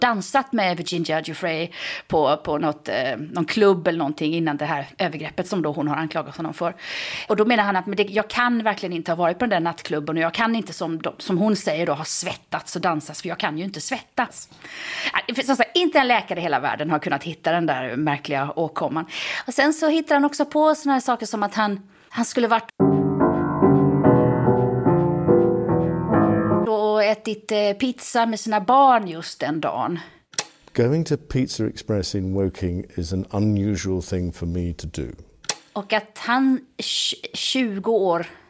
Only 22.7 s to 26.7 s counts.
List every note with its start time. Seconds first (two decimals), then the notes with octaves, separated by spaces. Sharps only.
22.80 G#1 F#2 D3 G3
23.20 G1 F2 D3
23.62 F#1 F#2 D3 G3
24.04 F1 E2 B2 G#3 C#4
24.44 C2 B2 G3
24.85 F2 D3 F3
25.27 A#1 A#2 G3 B3
25.69 E2 B2 F#3
26.09 A1 G#2 E3 A3
26.51 F3 G#3